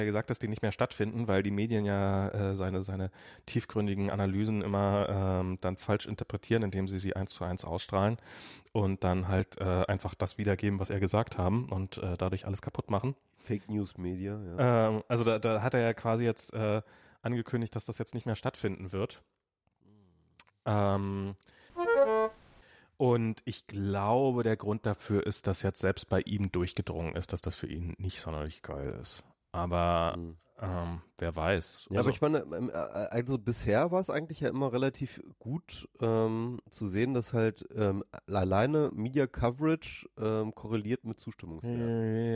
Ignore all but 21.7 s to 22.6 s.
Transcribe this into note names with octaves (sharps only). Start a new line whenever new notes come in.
F4
A#4
C#4
A3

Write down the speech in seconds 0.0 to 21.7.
gesagt, dass die nicht mehr stattfinden, weil die Medien ja äh, seine, seine tiefgründigen Analysen immer ähm, dann falsch interpretieren, indem sie sie eins zu eins ausstrahlen und dann halt äh, einfach das wiedergeben, was er gesagt haben und äh, dadurch alles kaputt machen. Fake News Media, ja. Ähm, also da, da hat er ja quasi jetzt äh, angekündigt, dass das jetzt nicht mehr stattfinden wird. Ähm,